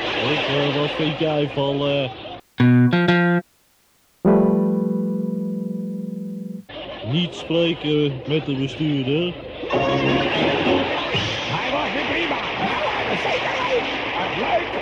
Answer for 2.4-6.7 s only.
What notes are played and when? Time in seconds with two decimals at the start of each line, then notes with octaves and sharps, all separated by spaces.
2.60 B2
2.93 F3
3.08 F3
4.25 F3 G3 A3 B4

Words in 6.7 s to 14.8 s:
niet spreken met de bestuurder? Hij was weer prima. Ja, zeker leuk. Het leuk